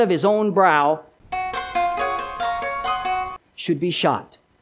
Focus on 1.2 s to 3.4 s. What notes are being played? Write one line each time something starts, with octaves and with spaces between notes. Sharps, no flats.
F#4
C5 F#5 C6
F4
G#4 C#5 F#5
C5
F5 A#5 C#6
C#5
F#5 C6 D#6
F#4